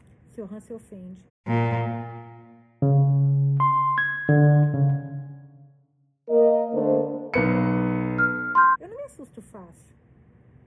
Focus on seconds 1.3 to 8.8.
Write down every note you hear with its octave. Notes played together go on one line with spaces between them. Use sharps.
A#2
C#3
C6
G#6
D3
C#3
A#3 A#4 D#5
D3 A3 A#3 D4 C5
B1 B3 C#7
F6
C6 F6 G6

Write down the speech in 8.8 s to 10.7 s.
Eu não me assusto fácil.